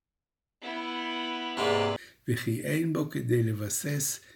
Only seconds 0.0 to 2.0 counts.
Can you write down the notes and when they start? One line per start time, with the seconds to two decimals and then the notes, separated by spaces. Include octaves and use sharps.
0.61 B3 E4
1.57 G#2 C3 G#3 A#3 B4 D5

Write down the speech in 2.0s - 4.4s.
וכי אין בו כדי לבסס